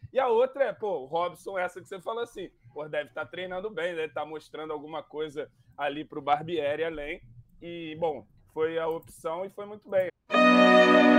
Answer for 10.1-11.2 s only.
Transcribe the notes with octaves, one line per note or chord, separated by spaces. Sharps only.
F#3 B3 D4 D#5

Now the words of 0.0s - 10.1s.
E a outra é, pô, o Robson, essa que você falou assim, pô, deve estar tá treinando bem, deve estar tá mostrando alguma coisa ali para o Barbieri além. E, bom, foi a opção e foi muito bem.